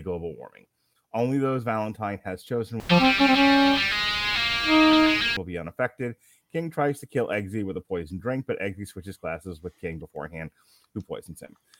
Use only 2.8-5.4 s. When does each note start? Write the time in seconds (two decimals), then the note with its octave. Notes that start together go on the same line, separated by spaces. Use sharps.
2.90 F3 G3
3.00 C4
3.05 G3
3.19 G3 C#4
3.28 C4
3.34 G3 C#4
3.78 G3
3.91 G#3
4.35 A#3
4.64 D#4
4.93 A#3
5.07 G#3
5.22 A#3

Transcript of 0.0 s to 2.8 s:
global warming. Only those Valentine has chosen